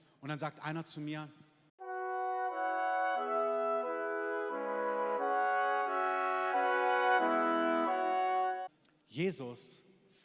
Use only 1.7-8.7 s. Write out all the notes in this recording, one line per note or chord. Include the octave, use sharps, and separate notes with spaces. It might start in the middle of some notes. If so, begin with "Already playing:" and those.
F#4 B4 F#5
E4 C#5 F#5
B3 G#4 E5
E4 G#4 B4
G#3 C#4 E4 B4
C#4 G#4 C#5 F#5
C#4 F#4 E5
C#4 F#4 B4 F#5
G#3 B3 E4
F#4 C#5 F#5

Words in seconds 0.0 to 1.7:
und dann sagt einer zu mir,